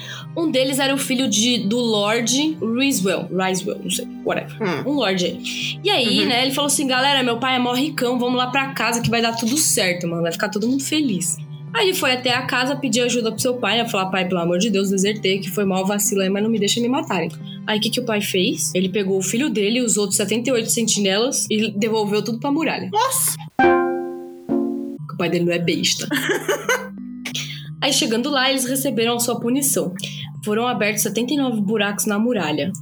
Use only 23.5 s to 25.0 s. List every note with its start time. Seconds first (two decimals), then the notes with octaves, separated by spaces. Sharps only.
23.59 C4 F4 G5
24.49 A#3 C#4 F4